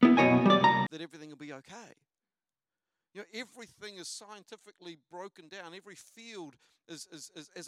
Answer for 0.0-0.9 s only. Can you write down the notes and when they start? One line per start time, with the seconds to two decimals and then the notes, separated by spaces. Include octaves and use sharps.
0.03 B3 E4
0.17 F#2 B2 C#4 C#5 D#5 G#5
0.46 G3 D5
0.60 C2 A#5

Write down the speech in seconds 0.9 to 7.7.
that everything will be okay. You know, everything is scientifically broken down. Every field is, is, is, is,